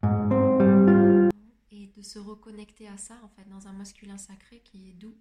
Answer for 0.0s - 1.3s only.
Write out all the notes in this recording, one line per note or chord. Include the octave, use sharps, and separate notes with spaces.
G#2
C4
G3
F4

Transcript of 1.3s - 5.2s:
et de se reconnecter à ça, en fait, dans un masculin sacré qui est doux